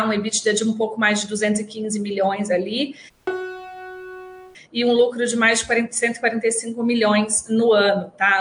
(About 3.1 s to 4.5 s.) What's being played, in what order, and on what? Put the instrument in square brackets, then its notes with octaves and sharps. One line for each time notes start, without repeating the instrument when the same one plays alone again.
[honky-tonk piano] F#4